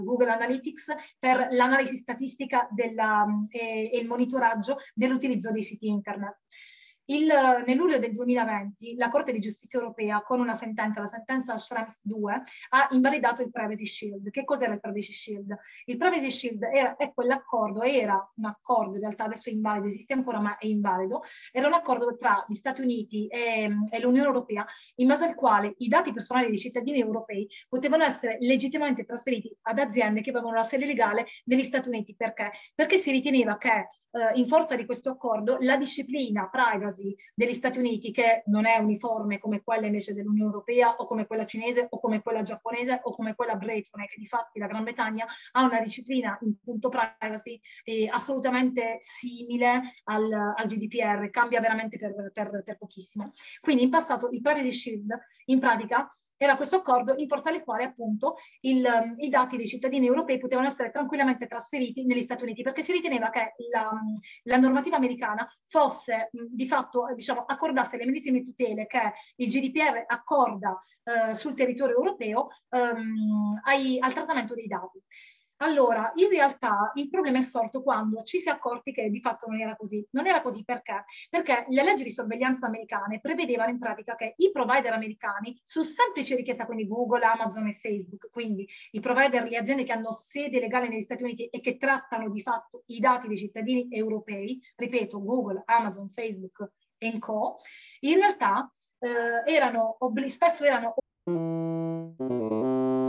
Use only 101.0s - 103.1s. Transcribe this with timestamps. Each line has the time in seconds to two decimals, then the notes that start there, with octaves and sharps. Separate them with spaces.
101.27 F3
101.36 E3
102.20 C3
102.29 B2
102.40 A2
102.50 A2
102.62 C3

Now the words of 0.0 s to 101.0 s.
Google Analytics per l'analisi statistica della, mm, e, e il monitoraggio dell'utilizzo dei siti internet. Il, nel luglio del 2020 la Corte di Giustizia Europea con una sentenza, la sentenza Schrems 2, ha invalidato il Privacy Shield. Che cos'era il Privacy Shield? Il Privacy Shield era, è quell'accordo, era un accordo, in realtà adesso è invalido, esiste ancora ma è invalido, era un accordo tra gli Stati Uniti e, e l'Unione Europea in base al quale i dati personali dei cittadini europei potevano essere legittimamente trasferiti ad aziende che avevano la sede legale negli Stati Uniti. Perché? Perché si riteneva che eh, in forza di questo accordo la disciplina privacy basi degli Stati Uniti che non è uniforme come quella invece dell'Unione Europea o come quella cinese o come quella giapponese o come quella bretone che di fatti la Gran Bretagna ha una disciplina in punto privacy eh, assolutamente simile al, al, GDPR, cambia veramente per, per, per pochissimo. Quindi in passato il Privacy Shield in pratica era questo accordo in forza del quale appunto il, um, i dati dei cittadini europei potevano essere tranquillamente trasferiti negli Stati Uniti perché si riteneva che la, um, la normativa americana fosse um, di fatto, diciamo, accordasse le medesime tutele che il GDPR accorda eh, sul territorio europeo um, ai, al trattamento dei dati. Allora, in realtà il problema è sorto quando ci si è accorti che di fatto non era così. Non era così perché? Perché le leggi di sorveglianza americane prevedevano in pratica che i provider americani, su semplice richiesta, quindi Google, Amazon e Facebook, quindi i provider, le aziende che hanno sede legale negli Stati Uniti e che trattano di fatto i dati dei cittadini europei, ripeto, Google, Amazon, Facebook e Co., in realtà eh, erano spesso erano